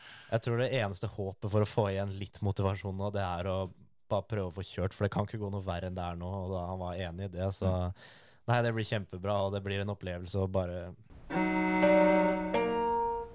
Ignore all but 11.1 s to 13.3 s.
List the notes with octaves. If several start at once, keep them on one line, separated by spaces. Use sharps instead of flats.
F#3 D#4
G3
A#3 A#5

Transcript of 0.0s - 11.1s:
jeg tror det eneste håpet for å få igjen litt motivasjon nå, det er å bare prøve å få kjørt, for det kan ikke gå noe verre enn det er nå. Og da han var enig i det, så nei, det blir kjempebra, og det blir en opplevelse å bare